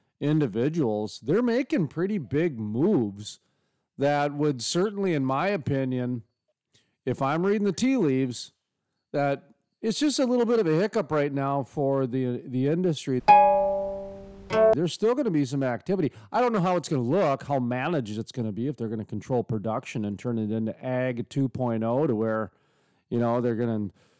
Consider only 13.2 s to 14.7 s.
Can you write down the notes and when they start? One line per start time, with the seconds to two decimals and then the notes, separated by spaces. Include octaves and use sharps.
13.28 G3 G#5
14.50 F#3 A3